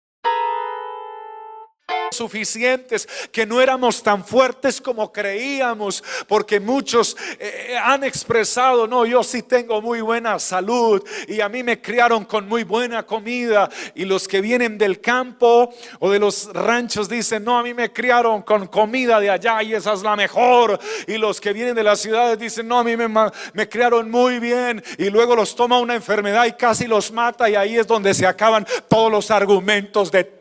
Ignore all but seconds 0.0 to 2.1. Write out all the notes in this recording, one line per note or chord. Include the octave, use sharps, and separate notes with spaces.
G#4 A4 B4 A#5
F4 A4 F#5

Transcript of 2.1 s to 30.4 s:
suficientes, que no éramos tan fuertes como creíamos, porque muchos eh, han expresado, no, yo sí tengo muy buena salud y a mí me criaron con muy buena comida y los que vienen del campo o de los ranchos dicen, no, a mí me criaron con comida de allá y esa es la mejor y los que vienen de las ciudades dicen, no, a mí me, me criaron muy bien y luego los toma una enfermedad y casi los mata y ahí es donde se acaban todos los argumentos de,